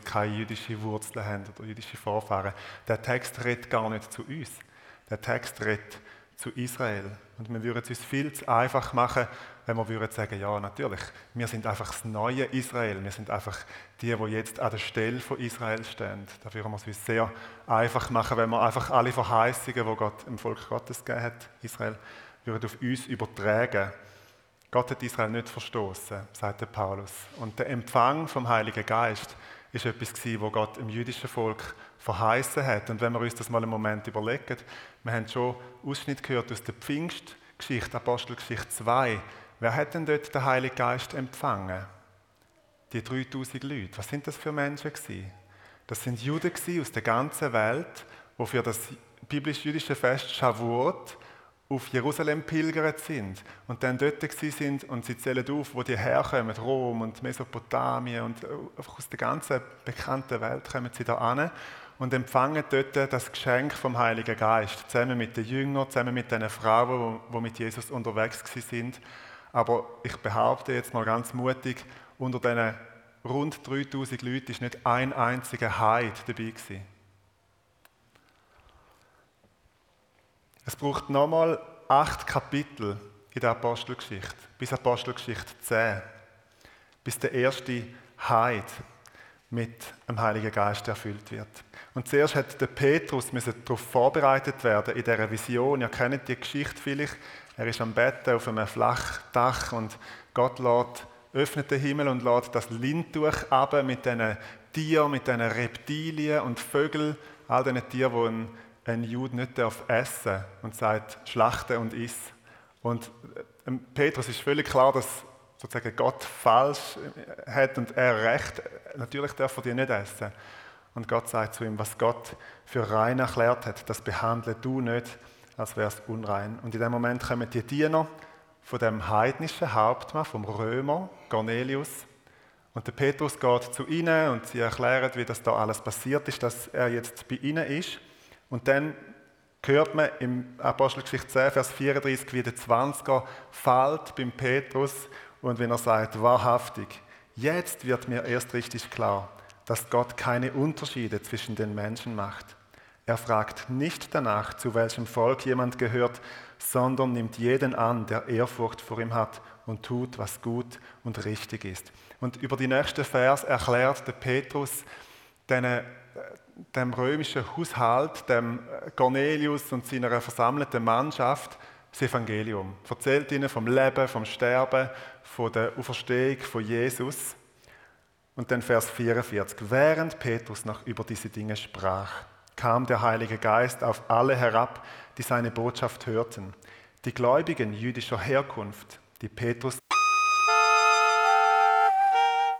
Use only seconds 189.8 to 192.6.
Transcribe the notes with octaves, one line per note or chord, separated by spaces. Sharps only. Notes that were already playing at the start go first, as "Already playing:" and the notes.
D#6
A4 F5
G5
A#4